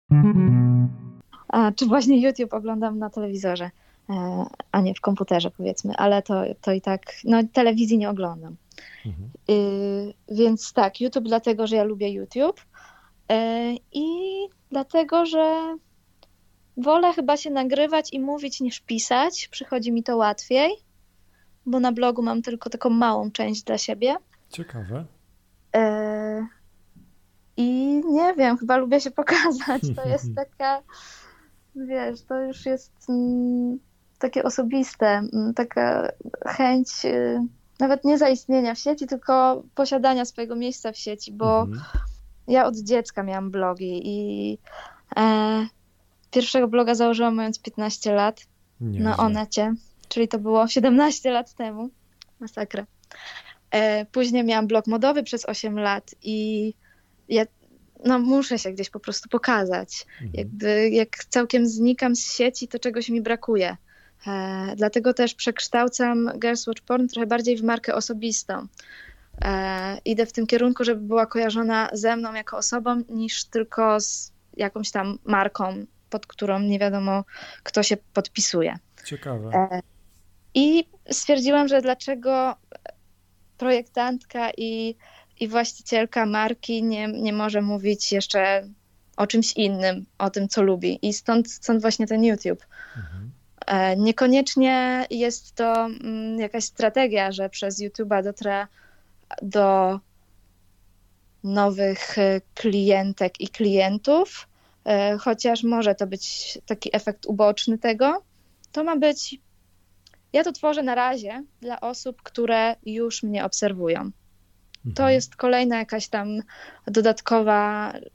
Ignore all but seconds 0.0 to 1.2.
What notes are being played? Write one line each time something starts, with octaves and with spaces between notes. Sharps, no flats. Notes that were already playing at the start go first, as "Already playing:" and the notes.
D3
G#3
F#3
B2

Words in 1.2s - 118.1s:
czy właśnie YouTube oglądam na telewizorze, e, a nie w komputerze powiedzmy, ale to, to i tak, no telewizji nie oglądam. Mhm. Y, więc tak, YouTube dlatego, że ja lubię YouTube y, i dlatego, że wolę chyba się nagrywać i mówić niż pisać. Przychodzi mi to łatwiej, bo na blogu mam tylko taką małą część dla siebie. Ciekawe. Y, I nie wiem, chyba lubię się pokazać. To jest taka, wiesz, to już jest mm, takie osobiste, mm, taka chęć nawet nie zaistnienia w sieci, tylko posiadania swojego miejsca w sieci, bo mhm. ja od dziecka miałam blogi i e, pierwszego bloga założyłam mając 15 lat nie, na Onecie, czyli to było 17 lat temu. Masakra. E, później miałam blog modowy przez 8 lat i ja no, muszę się gdzieś po prostu pokazać. Mhm. Jakby jak całkiem znikam z sieci, to czegoś mi brakuje. E, dlatego też przekształcam Girls Watch Porn trochę bardziej w markę osobistą. E, idę w tym kierunku, żeby była kojarzona ze mną jako osobą, niż tylko z jakąś tam marką, pod którą nie wiadomo, kto się podpisuje. Ciekawe. E, I stwierdziłam, że dlaczego projektantka i, i właścicielka marki nie, nie może mówić jeszcze o czymś innym, o tym, co lubi. I stąd, stąd właśnie ten YouTube. Mhm. E, niekoniecznie jest to mm, jakaś strategia, że przez YouTube'a dotrę do nowych e, klientek i klientów, e, chociaż może to być taki efekt uboczny tego. To ma być. Ja to tworzę na razie dla osób, które już mnie obserwują. Mhm. To jest kolejna jakaś tam dodatkowa